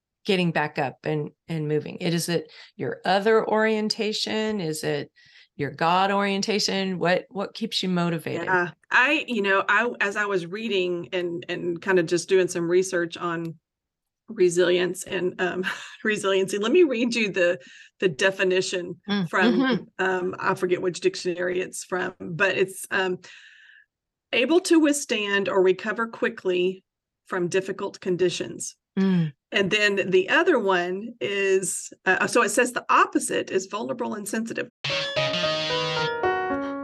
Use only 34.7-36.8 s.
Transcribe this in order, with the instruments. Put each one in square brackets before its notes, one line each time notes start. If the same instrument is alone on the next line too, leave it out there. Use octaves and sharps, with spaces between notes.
[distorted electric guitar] C#3
[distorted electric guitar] D#3 [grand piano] C#5
[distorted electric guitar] C#3 [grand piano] D#5
[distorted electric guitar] F3
[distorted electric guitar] D#3 [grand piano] D#5
[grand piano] B4
A#4
F#4
C#4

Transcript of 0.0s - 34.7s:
getting back up and and moving it is it your other orientation is it your god orientation what what keeps you motivated yeah i you know i as i was reading and and kind of just doing some research on resilience and um, resiliency let me read you the the definition mm, from mm-hmm. um, i forget which dictionary it's from but it's um, able to withstand or recover quickly from difficult conditions mm. And then the other one is uh, so it says the opposite is vulnerable and sensitive,